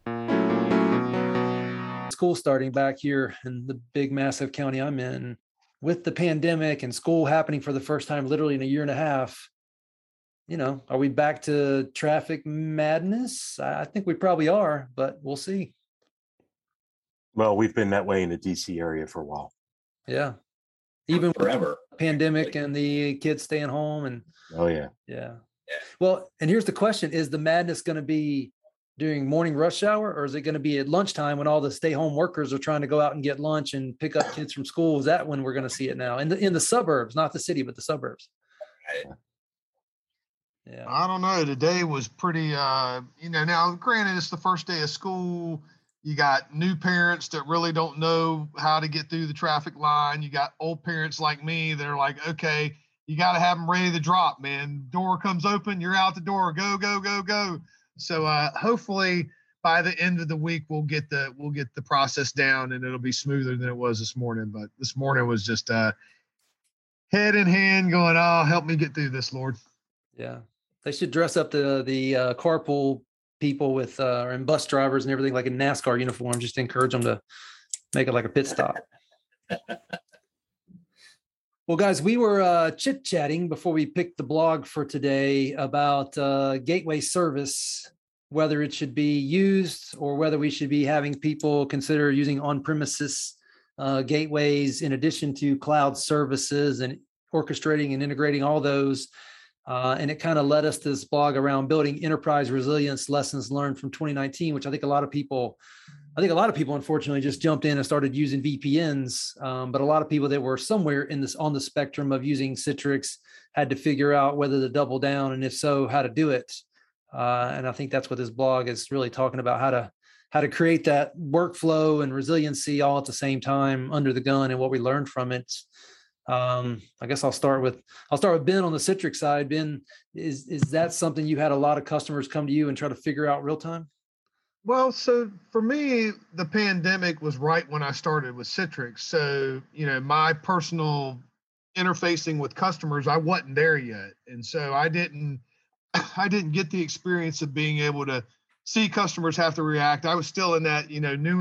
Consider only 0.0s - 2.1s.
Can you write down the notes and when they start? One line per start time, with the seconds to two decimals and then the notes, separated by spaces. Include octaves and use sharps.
0.06 A#2
0.28 F#3 A3 C#4 E4
0.50 A#2
0.71 F#3 A3 C#4 E4
0.92 B2
1.13 F#3 B3
1.35 B2